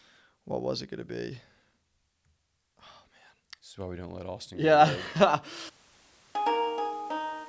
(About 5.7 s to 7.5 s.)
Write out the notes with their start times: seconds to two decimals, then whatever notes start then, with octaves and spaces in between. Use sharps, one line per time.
6.35 G#4
6.46 D#3 A#3 A#4
6.78 G#4
7.10 D#4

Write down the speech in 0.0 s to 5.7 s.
what was it going to be? Oh man. This is why we don't let Austin go Yeah.